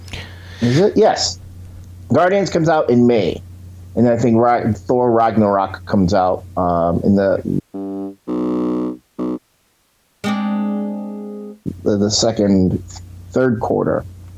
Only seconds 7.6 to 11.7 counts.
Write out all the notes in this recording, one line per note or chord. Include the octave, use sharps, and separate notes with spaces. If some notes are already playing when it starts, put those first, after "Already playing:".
G2
B1
B1
G#3 C4 D4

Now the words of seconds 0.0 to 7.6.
Is it? Yes. Guardians comes out in May, and I think Ra- Thor Ragnarok comes out um, in the,